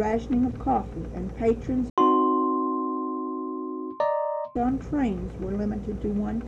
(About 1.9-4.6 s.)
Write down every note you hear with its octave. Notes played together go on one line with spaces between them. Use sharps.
C4 D#4 F#4 C6
D5 D#5 A#5